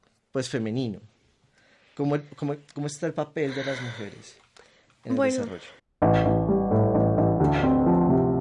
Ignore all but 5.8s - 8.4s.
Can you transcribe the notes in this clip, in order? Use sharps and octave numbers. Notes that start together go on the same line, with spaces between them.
A1
A1
G3
A2
A1
A1
D2
C4
F3
C3